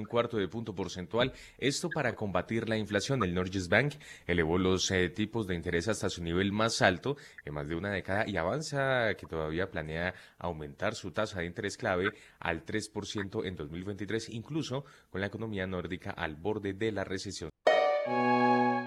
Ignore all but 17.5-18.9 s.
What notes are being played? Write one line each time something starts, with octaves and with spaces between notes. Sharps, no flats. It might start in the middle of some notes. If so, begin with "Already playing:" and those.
D5 D#5 F#5
B2 C#5 G#5